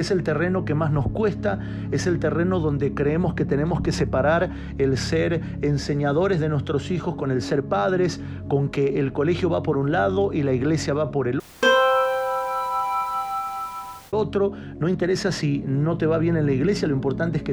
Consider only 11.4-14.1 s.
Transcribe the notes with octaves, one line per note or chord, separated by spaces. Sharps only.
C5 G5 B5 E6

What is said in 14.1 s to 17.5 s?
otro. No interesa si no te va bien en la iglesia, lo importante es que